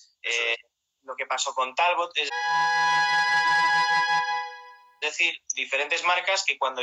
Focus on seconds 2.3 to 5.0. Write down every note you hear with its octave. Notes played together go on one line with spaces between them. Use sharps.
B4 G#5 B5